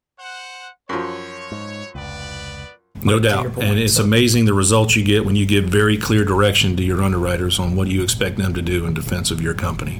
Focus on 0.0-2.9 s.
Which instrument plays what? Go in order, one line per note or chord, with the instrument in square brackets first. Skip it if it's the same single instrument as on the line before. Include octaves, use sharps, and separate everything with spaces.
[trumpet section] C5 F#5
[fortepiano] F#2 F3 [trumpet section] C#5
[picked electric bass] G#2
[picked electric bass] F1 C#2 [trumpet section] B3 B4 D5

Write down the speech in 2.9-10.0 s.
No doubt, and it's so. amazing the results you get when you give very clear direction to your underwriters on what you expect them to do in defense of your company.